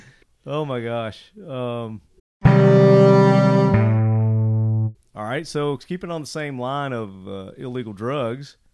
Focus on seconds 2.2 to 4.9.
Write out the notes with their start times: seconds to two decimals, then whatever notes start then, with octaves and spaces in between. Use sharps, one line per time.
2.45 C3 D#3 F#3 G3
3.73 A2